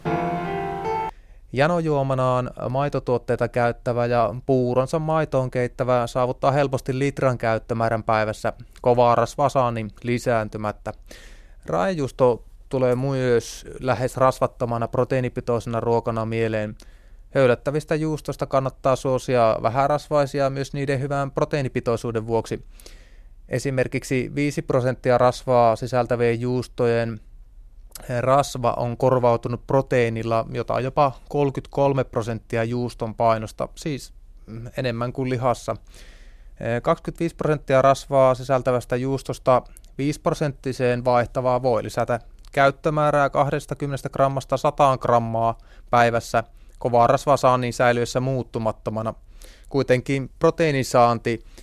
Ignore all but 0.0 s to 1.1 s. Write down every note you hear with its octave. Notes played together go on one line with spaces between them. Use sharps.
F2 E3 A3 F4
F4
G4
A4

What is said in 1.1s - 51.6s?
Janojuomanaan maitotuotteita käyttävä ja puuronsa maitoon keittävä saavuttaa helposti litran käyttömäärän päivässä kovaa rasvasaannin lisääntymättä. Raajusto tulee myös lähes rasvattomana proteiinipitoisena ruokana mieleen. Höylättävistä juustosta kannattaa suosia vähärasvaisia myös niiden hyvän proteiinipitoisuuden vuoksi. Esimerkiksi 5 prosenttia rasvaa sisältävien juustojen rasva on korvautunut proteiinilla, jota on jopa 33 prosenttia juuston painosta, siis enemmän kuin lihassa. 25 prosenttia rasvaa sisältävästä juustosta 5 prosenttiseen vaihtavaa voi lisätä käyttömäärää 20 grammasta 100 grammaa päivässä kovaa rasvasaannin säilyessä muuttumattomana. Kuitenkin proteiinisaanti